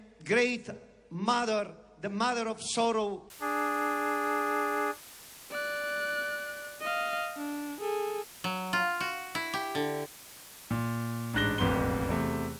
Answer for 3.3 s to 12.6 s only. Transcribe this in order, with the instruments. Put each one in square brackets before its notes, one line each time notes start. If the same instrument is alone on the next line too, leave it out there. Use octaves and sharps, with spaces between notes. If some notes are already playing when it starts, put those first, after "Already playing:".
[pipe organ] D4 G#4
[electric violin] D5 F#6
D#5 F5
D4
G#4 A4
[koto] F#3
F4
F#4
E4
G4
D3
[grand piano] A#2
A1 G#2 D4 F#6 A#6 G7
E1 A1 F2 B3 C6 G7
E2 C3 A3